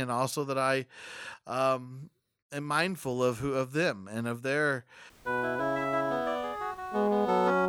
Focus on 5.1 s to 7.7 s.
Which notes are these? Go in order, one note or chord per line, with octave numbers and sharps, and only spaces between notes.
B2 B4
E4
C#3 E4
E5
E4
B3
D5
G#4
F#4
F#4
G#3 B3
B3
F#3 A4
C#4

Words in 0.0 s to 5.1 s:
and also that I um, am mindful of who of them and of their